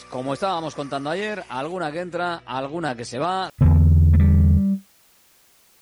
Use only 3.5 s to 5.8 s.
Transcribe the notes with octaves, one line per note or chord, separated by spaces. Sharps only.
E2 D3 B3
A3
G3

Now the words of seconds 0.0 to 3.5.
Como estábamos contando ayer, alguna que entra, alguna que se va.